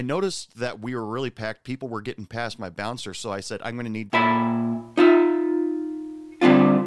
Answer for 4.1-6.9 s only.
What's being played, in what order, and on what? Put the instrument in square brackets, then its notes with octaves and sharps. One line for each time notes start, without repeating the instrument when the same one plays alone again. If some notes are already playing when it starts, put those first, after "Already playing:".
[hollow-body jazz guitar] A#2 E5 B5
D#4 F4 E5
D3 G3 C4 D4 F4